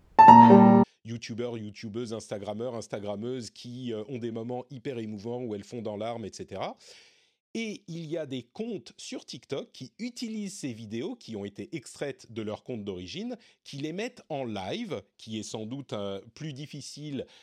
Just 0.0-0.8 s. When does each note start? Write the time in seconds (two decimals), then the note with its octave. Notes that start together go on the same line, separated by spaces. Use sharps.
0.19 A5
0.28 A#2 A#5
0.50 G3